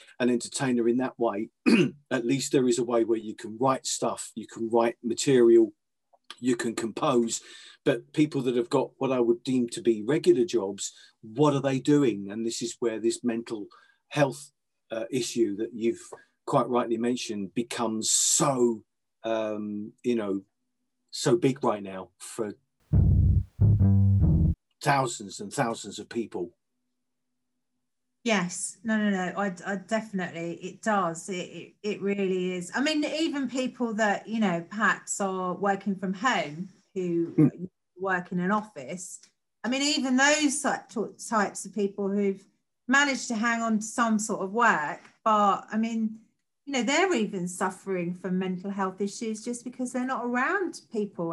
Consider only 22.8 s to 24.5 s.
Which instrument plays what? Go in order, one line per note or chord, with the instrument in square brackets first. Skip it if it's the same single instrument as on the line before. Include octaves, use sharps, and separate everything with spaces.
[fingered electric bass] F1 C#2 G2 D#3
G#1 G#2 C#3 F3
G2 F3 G3
F1 D2 D#3 F3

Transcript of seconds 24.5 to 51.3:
thousands and thousands of people Yes, no, no, no. I, I definitely it does. It, it, it really is. I mean, even people that you know perhaps are working from home who mm. Work in an office. I mean, even those types of people who've managed to hang on to some sort of work, but I mean, you know, they're even suffering from mental health issues just because they're not around people